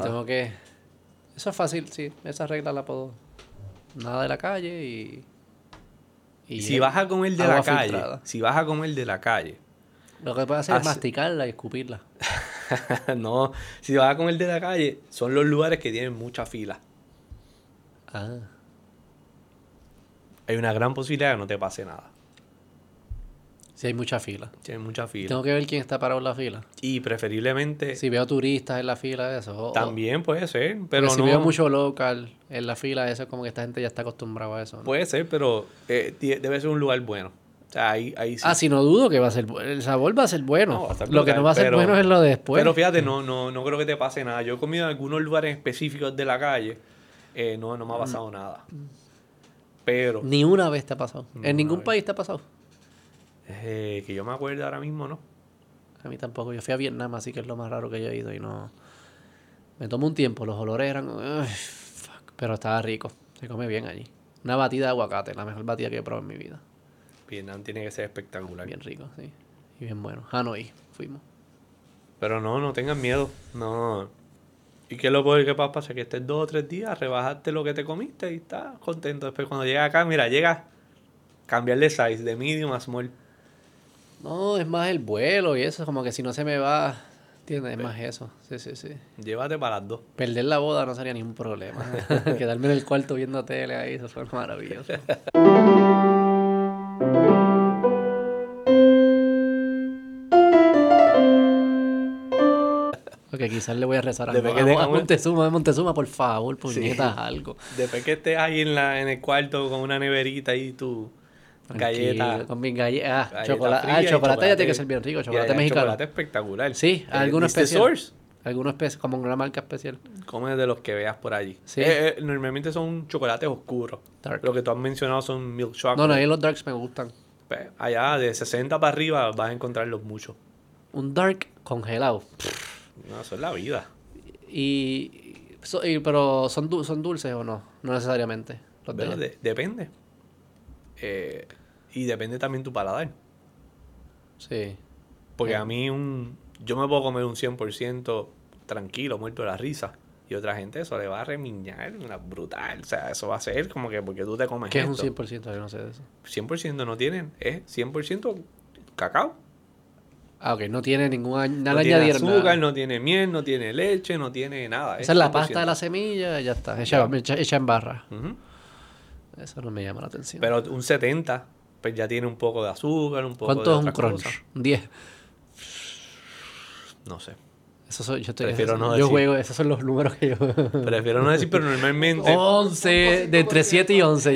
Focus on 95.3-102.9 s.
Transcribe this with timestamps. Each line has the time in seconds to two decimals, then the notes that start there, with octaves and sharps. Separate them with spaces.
95.34 E3 E4
95.45 G3 G4
95.55 A3 A4
95.66 G3 G4
95.76 G3 G4
97.00 C3 C4
97.14 E3 E4
97.23 A4
97.28 G3 G4
97.83 B3 B4
98.66 C4 C5
100.32 F4 F5
100.52 E4 E5
100.73 D4 D5
100.90 F5
100.99 E5
101.07 D5
101.14 C4 C5
102.32 C5
102.38 D4 D5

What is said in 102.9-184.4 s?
Porque quizás le voy a rezar a, Después que a- a Montezuma, a Montezuma, por favor, puñetas, algo. Después que estés ahí en, la, en el cuarto con una neverita y tu galleta. Tranquilo, Con mis galletas. Ah, chocolate, ah, el chocolate ya tiene que ser bien rico, chocolate mexicano. Chocolate espectacular. Sí, alguno ¿viste especial. Source? Alguno especial, como una marca especial. Come de los que veas por allí. Sí. Eh, eh, normalmente son chocolates oscuros. Dark. Lo que tú has mencionado son milk chocolate. No, no, ahí los darks me gustan. Pues, allá de 60 para arriba vas a encontrarlos muchos. Un dark congelado. No, eso es la vida. Y, pero son, du- son dulces o no, no necesariamente. Los de- depende. Eh, y depende también tu paladar. Sí. Porque a mí un... Yo me puedo comer un 100% tranquilo, muerto de la risa. Y otra gente eso le va a remiñar una brutal. O sea, eso va a ser como que porque tú te comes ¿Qué es un esto. 100%? Yo no sé de eso. 100% no tienen, es 100% cacao. Ah, ok, no tiene ningún añ- No nada tiene añadieron azúcar, nada. no tiene miel, no tiene leche, no tiene nada. Esa es la 100%. pasta de la semilla, ya está. Hecha, hecha, hecha en barra. Ujú. Eso no me llama la atención. Pero un 70, pues ya tiene un poco de azúcar, un poco ¿Cuánto de es un crunch? Un 10. No sé. Eso soy, yo estoy, Prefiero eso- no yo decir. juego, esos son los números que yo. Prefiero no decir, pero normalmente... 11, de entre 7 y 11.